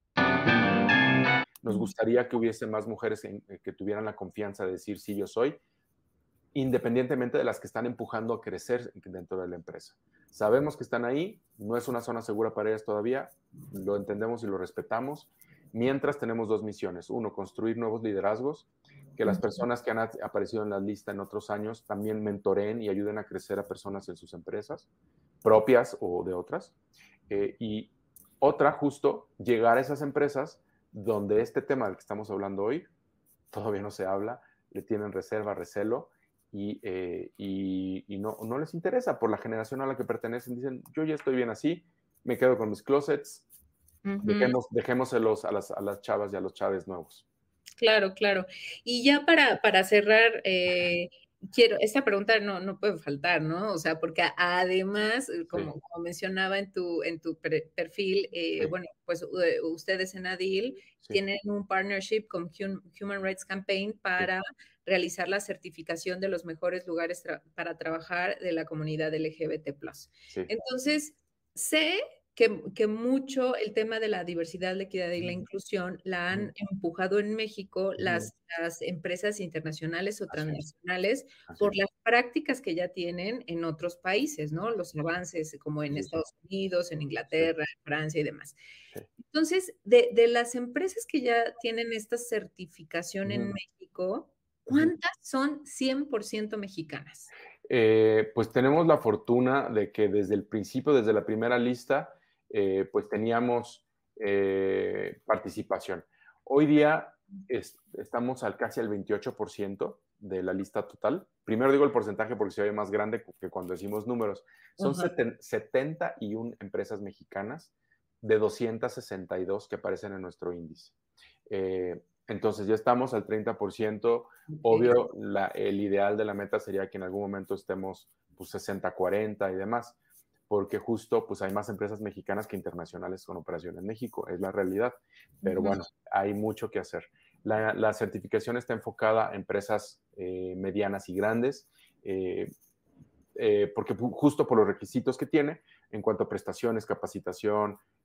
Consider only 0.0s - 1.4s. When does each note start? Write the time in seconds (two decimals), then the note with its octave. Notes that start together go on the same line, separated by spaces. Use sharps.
0.17 F#2 C3 B3 D4
0.46 E2 A#2 B3 D4 G5 A5
0.61 G2 F3 A#3
0.89 C2 C3 C4 F5 G#5 A5
1.24 A4 B4 D#5 F#5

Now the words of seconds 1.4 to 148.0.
Nos gustaría que hubiese más mujeres que tuvieran la confianza de decir sí, yo soy, independientemente de las que están empujando a crecer dentro de la empresa. Sabemos que están ahí, no es una zona segura para ellas todavía, lo entendemos y lo respetamos. Mientras tenemos dos misiones. Uno, construir nuevos liderazgos, que las personas que han aparecido en la lista en otros años también mentoren y ayuden a crecer a personas en sus empresas, propias o de otras. y otra, justo, llegar a esas empresas donde este tema del que estamos hablando hoy todavía no se habla, le tienen reserva, recelo y, eh, no, no, les interesa por la generación a la que pertenecen. Dicen, yo ya estoy bien así, me quedo con mis closets, dejémoselos a las, a las chavas y a los chaves nuevos. Claro, claro. Y ya para, para cerrar, eh, quiero, esta pregunta no, no puede faltar, ¿no? O sea, porque además, eh, como, mencionaba en tu, en tu perfil, eh, bueno, pues ustedes en ADIL tienen un partnership con Human Rights Campaign para realizar la certificación de los mejores lugares para trabajar de la comunidad LGBT+. Entonces, sé que, mucho el tema de la diversidad, la equidad y la inclusión la han empujado en México las, las empresas internacionales o transnacionales por las prácticas que ya tienen en otros países, ¿no? Los avances como en Estados Unidos, en Inglaterra, en Francia y demás. Entonces, de, las empresas que ya tienen esta certificación en México, ¿cuántas son 100% mexicanas? Eh, pues tenemos la fortuna de que desde el principio, desde la primera lista, eh, pues teníamos eh, participación. Hoy día estamos al casi al 28%, de la lista total. Primero digo el porcentaje porque se oye más grande que cuando decimos números. Son 71 empresas mexicanas de 262 que aparecen en nuestro índice. Eh, entonces ya estamos al 30%. Obvio, el ideal de la meta sería que en algún momento estemos pues 60-40 y demás, porque justo pues hay más empresas mexicanas que internacionales con operación en México, es la realidad. Pero bueno, hay mucho que hacer. La, certificación está enfocada a empresas eh, medianas y grandes, eh, eh, porque justo por los requisitos que tiene en cuanto a prestaciones, capacitación,